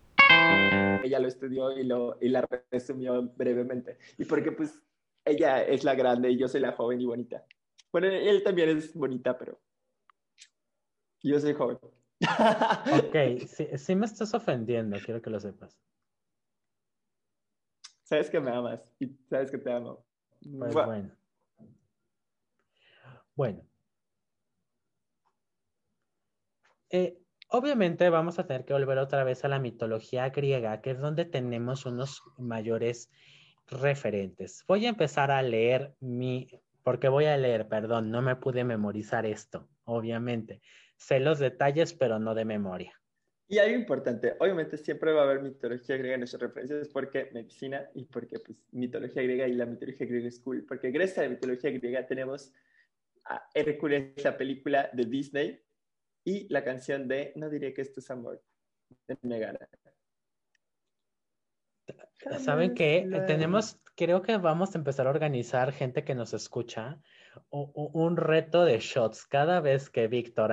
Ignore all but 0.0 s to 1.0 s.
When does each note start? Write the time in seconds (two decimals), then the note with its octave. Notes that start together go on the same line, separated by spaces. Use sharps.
0.19 C#5
0.29 E3 C5
0.50 G2
0.72 G2